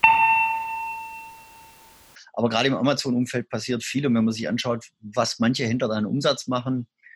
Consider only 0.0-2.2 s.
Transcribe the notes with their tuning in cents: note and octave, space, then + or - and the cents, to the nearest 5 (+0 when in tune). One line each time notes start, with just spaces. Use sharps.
A5 +40